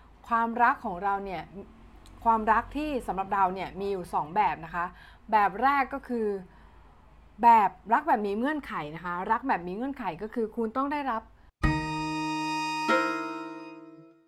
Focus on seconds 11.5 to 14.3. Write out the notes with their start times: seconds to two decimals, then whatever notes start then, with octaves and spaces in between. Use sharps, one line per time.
11.63 D#3 D#4 A#5 D#6
12.88 E4 A#4 C5